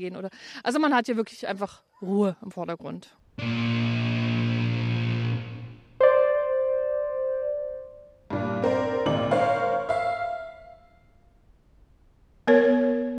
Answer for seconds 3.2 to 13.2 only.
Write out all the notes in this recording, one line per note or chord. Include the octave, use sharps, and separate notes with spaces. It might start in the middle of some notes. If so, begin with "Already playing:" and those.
A#2 D4
C5 D5
G2 A#2
C4 A#4 C5 D5
G#1 A#2 G#3 C4 D5 F#7
A#4 C5 C#5 F5
E5 F5
B3 A#4 C#5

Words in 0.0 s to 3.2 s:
gehen. Oder also man hat hier wirklich einfach Ruhe im Vordergrund.